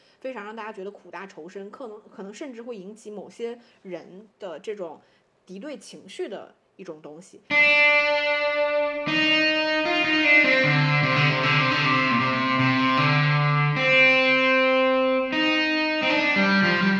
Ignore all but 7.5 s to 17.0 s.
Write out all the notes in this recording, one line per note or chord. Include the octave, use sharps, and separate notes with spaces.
D4
D#4
F4
D#4
D4
C4
D3
C3
D3
C3
D3
C3
D3
C3
A#2
C3
C3
D3
C4
D#4
C4
D4
G3
F3
G3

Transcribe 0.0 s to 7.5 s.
非常让大家觉得苦大仇深，可能可能甚至会引起某些人的这种敌对情绪的一种东西。